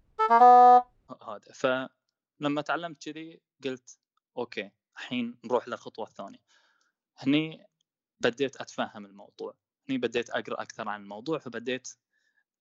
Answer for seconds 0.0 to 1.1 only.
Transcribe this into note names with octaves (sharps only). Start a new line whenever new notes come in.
A4
A#3
B3